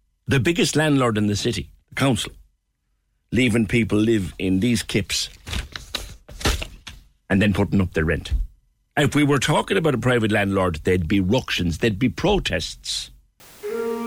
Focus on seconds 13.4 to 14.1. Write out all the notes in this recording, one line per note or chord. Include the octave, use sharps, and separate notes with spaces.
G#4
A#3 A#4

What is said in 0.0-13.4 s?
the biggest landlord in the city, the council, leaving people live in these kips and then putting up their rent. If we were talking about a private landlord, there'd be ructions, there'd be protests